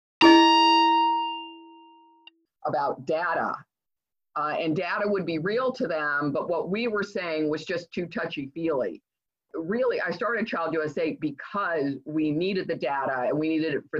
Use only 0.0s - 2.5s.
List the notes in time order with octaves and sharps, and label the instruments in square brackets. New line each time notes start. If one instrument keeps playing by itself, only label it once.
[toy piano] E4 G#4 D#5 [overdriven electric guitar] A#5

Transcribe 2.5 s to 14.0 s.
about data. Uh, and data would be real to them, but what we were saying was just too touchy feely really, I started Child USA because we needed the data and we needed it for